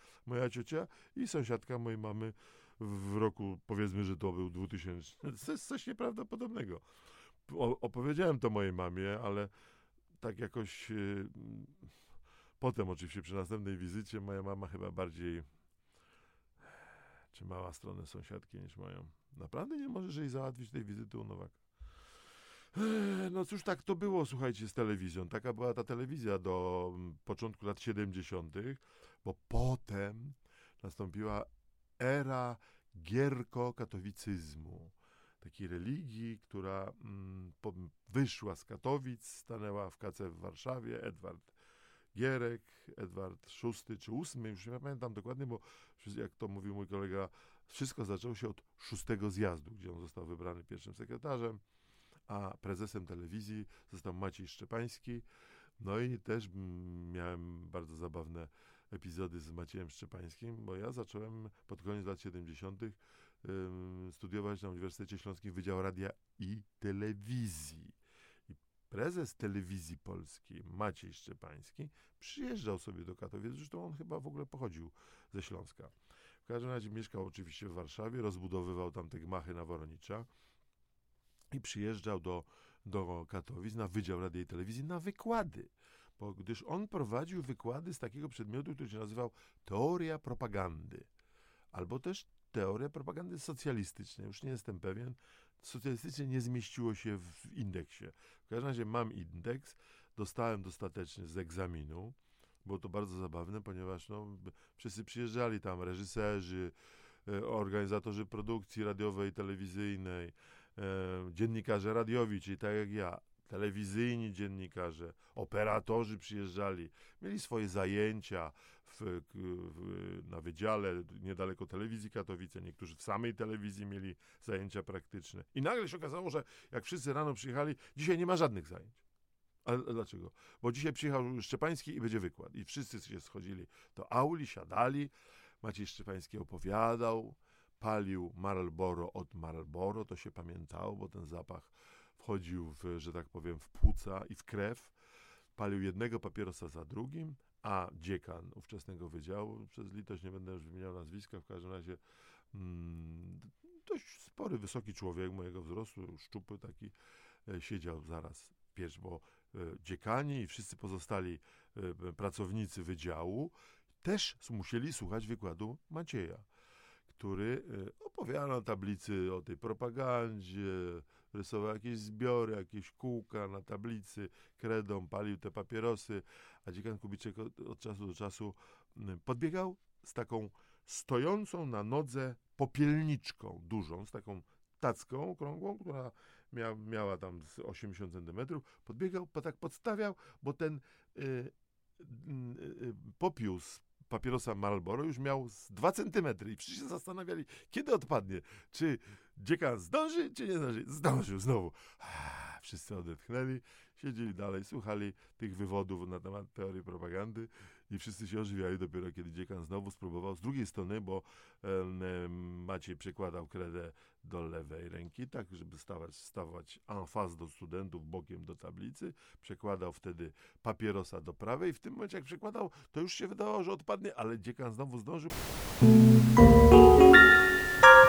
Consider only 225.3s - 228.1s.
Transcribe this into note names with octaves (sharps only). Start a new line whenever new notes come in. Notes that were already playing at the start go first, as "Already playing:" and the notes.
B2 A3
A1 D2 A#3 B5
F#4 G#4 A4
C#4 F#4
F6 A6 A#6
C5 A#5 D6 F6 G#6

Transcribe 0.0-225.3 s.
Moja ciocia i sąsiadka mojej mamy w roku, powiedzmy, że to był 2000. To jest coś nieprawdopodobnego opowiedziałem to mojej mamie, ale tak jakoś yy, potem oczywiście przy następnej wizycie moja mama chyba bardziej trzymała stronę sąsiadki niż moją. Naprawdę nie możesz jej załatwić tej wizyty u Nowaka. No cóż, tak to było, słuchajcie, z telewizją. Taka była ta telewizja do mm, początku lat 70., bo potem nastąpiła era gierko-katowicyzmu takiej religii, która mm, wyszła z Katowic, stanęła w KC w Warszawie, Edward Gierek, Edward VI czy VIII, już nie pamiętam dokładnie, bo jak to mówił mój kolega, wszystko zaczęło się od szóstego zjazdu, gdzie on został wybrany pierwszym sekretarzem, a prezesem telewizji został Maciej Szczepański. No i też miałem bardzo zabawne epizody z Maciejem Szczepańskim, bo ja zacząłem pod koniec lat 70. studiować na Uniwersytecie Śląskim Wydział Radia i Telewizji. I prezes telewizji polskiej, Maciej Szczepański, przyjeżdżał sobie do Katowic, zresztą on chyba w ogóle pochodził ze Śląska. W każdym razie mieszkał oczywiście w Warszawie, rozbudowywał tam te gmachy na Woronicza i przyjeżdżał do, do Katowic na Wydział Radia i Telewizji na wykłady, bo gdyż on prowadził wykłady z takiego przedmiotu, który się nazywał teoria propagandy, albo też teoria propagandy socjalistycznej. Już nie jestem pewien. Socjalistyczne nie zmieściło się w indeksie. W każdym razie mam indeks, dostałem dostateczny z egzaminu. Było to bardzo zabawne, ponieważ no, wszyscy przyjeżdżali tam, reżyserzy, e, organizatorzy produkcji radiowej, telewizyjnej, dziennikarze radiowi, czyli tak jak ja, telewizyjni dziennikarze, operatorzy przyjeżdżali, mieli swoje zajęcia w, w, na wydziale niedaleko telewizji Katowice, niektórzy w samej telewizji mieli zajęcia praktyczne. I nagle się okazało, że jak wszyscy rano przyjechali, dzisiaj nie ma żadnych zajęć. Ale dlaczego? Bo dzisiaj przyjechał Szczepański i będzie wykład. I wszyscy się schodzili do auli, siadali. Maciej Szczepański opowiadał, palił Marlboro od Marlboro, to się pamiętało, bo ten zapach wchodził, w, że tak powiem, w płuca i w krew. Palił jednego papierosa za drugim, a dziekan ówczesnego wydziału, przez litość nie będę już wymieniał nazwiska, w każdym razie mm, dość spory, wysoki człowiek mojego wzrostu, szczupły taki, e, siedział zaraz pierwszy, bo e, dziekani i wszyscy pozostali e, pracownicy wydziału też musieli słuchać wykładu Macieja który e, opowiada na tablicy o tej propagandzie, rysował jakieś zbiory, jakieś kółka na tablicy, kredą, palił te papierosy, a dziekan Kubiczek od, czasu do czasu podbiegał z taką stojącą na nodze popielniczką dużą, z taką tacką okrągłą, która mia, miała tam 80 centymetrów, podbiegał, tak podstawiał, bo ten y, y, y, popiół z papierosa Marlboro już miał z 2 centymetry i wszyscy się zastanawiali, kiedy odpadnie. Czy dziekan zdąży, czy nie zdąży? Zdążył znowu. Wszyscy odetchnęli, siedzieli dalej, słuchali tych wywodów na temat teorii propagandy i wszyscy się ożywiali dopiero, kiedy dziekan znowu spróbował z drugiej strony, bo Maciej przekładał kredę do lewej ręki, tak, żeby stawać, stawać en face do studentów, bokiem do tablicy. Przekładał wtedy papierosa do prawej. W tym momencie, jak przekładał, to już się wydawało, że odpadnie, ale dziekan znowu zdążył